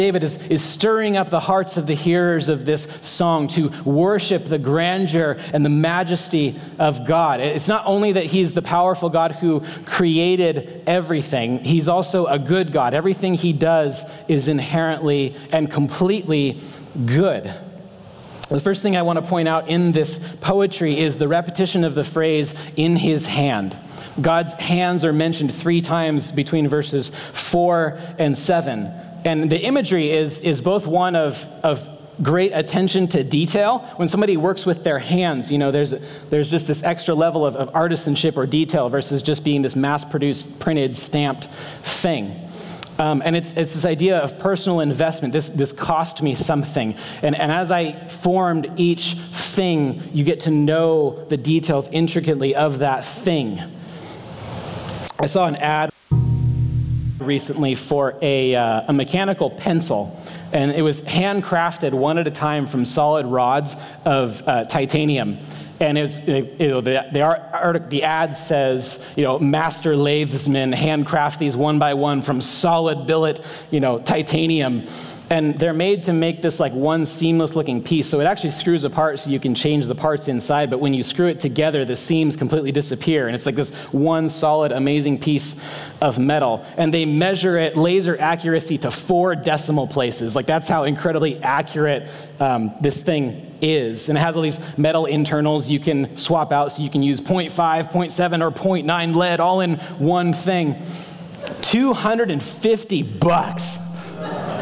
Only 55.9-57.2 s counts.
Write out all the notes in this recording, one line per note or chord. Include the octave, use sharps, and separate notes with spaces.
D#1 A#1 B2 D#3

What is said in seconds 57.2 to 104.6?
recently for a, uh, a mechanical pencil and it was handcrafted one at a time from solid rods of uh, titanium and it was, you know, the, the, art, the ad says, you know, master lathes,men handcraft these one by one from solid billet, you know, titanium. And they're made to make this like one seamless looking piece. So it actually screws apart so you can change the parts inside. But when you screw it together, the seams completely disappear. And it's like this one solid, amazing piece of metal. And they measure it laser accuracy to four decimal places. Like that's how incredibly accurate um, this thing is. And it has all these metal internals you can swap out so you can use 0.5, 0.7, or 0.9 lead all in one thing. 250 bucks